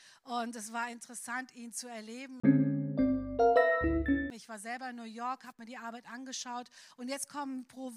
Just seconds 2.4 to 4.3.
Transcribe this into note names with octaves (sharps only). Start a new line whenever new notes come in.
D3 G#3 C4 C#4
G1 C4 D5
A#4 F5
B4 E5 E6 A#6
G#1 D2 E4
C#4 A6